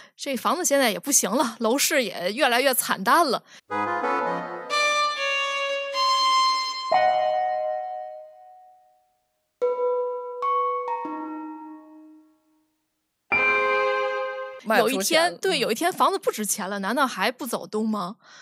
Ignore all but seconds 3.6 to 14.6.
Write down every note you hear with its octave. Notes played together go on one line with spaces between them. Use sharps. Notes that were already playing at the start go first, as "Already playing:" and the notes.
G#2 G#4 B4
F4
B3 C#4 A4 B4
F3 D#5
D5
C#5
C6
D#5 F#5
B4
C#6
A#5
D#4
G#4 C5 D7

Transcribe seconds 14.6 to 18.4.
有一天，对，嗯有一天房子不值钱了，难道还不走动吗？